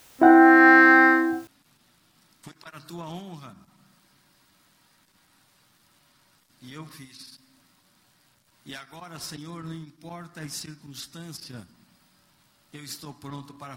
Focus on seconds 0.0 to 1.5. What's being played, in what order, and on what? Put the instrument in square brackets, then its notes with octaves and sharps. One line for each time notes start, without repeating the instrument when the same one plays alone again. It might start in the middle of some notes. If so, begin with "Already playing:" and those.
[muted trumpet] C4 [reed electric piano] E4 F#5 G5